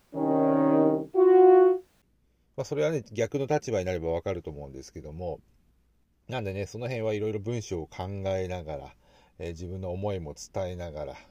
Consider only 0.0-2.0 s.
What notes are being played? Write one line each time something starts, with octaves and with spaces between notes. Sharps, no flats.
C2 D#3 C#4
F4 F#4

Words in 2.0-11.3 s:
まあ、それはね、逆の立場になればわかると思うんですけども、なんでね、その辺はいろいろ文章を考えながら、えー、自分の思いも伝えながら、